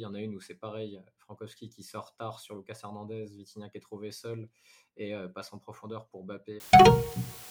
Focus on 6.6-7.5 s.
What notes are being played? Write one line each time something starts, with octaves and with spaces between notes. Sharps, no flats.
F#5
F#4
A#4